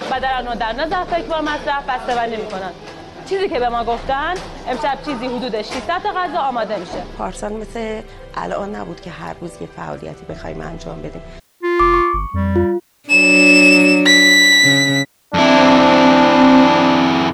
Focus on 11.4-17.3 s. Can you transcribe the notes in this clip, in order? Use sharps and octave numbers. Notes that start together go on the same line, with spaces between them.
F4
F1 D6
C#6
G1
F2 G3
F4
F#3 D4 E7
B6
C#3
F2 C4 D4 E4